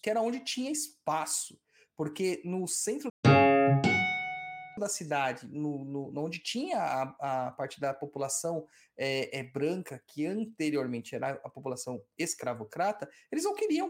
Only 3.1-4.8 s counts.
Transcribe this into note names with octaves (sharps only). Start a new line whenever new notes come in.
C#3
F#5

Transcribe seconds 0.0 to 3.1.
que era onde tinha espaço, porque no centro